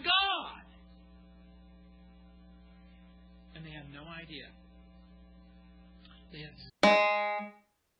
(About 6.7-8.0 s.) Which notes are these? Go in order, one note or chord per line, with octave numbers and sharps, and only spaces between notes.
G#3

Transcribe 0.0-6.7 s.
God. And they have no idea. They have